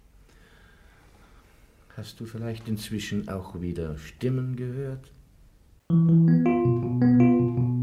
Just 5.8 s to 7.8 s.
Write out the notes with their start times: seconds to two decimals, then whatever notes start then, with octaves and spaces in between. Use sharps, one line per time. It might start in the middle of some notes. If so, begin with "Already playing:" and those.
5.90 E3
6.09 E3
6.28 B3
6.46 F4
6.65 B2
6.83 B2
7.01 B3
7.20 F4
7.39 B2
7.58 B2